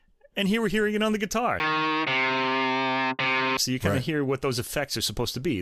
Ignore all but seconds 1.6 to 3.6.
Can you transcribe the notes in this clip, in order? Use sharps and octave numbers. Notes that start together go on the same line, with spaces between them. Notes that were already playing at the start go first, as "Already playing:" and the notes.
Already playing: D#3
C3
C3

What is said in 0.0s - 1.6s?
And here we're hearing it on the guitar.